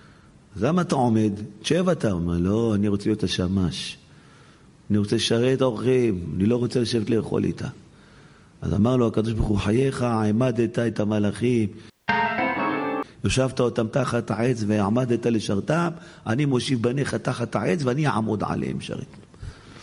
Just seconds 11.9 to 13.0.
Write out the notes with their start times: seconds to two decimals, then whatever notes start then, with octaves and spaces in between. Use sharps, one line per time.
12.09 G#3 A3 F5 A#5 G6
12.26 E5
12.38 B3 C4 E4 C5 F#5
12.55 D3 G#3 D#4 C#5 E5
12.69 C#4 D4 G4 A4 C5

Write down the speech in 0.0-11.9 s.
אז למה אתה עומד? תשב אתה. הוא אומר, לא, אני רוצה להיות השמש. אני רוצה לשרת אורחים, אני לא רוצה לשבת לאכול איתה. אז אמר לו הקדוש ברוך הוא, חייך, העמדת את המלאכים,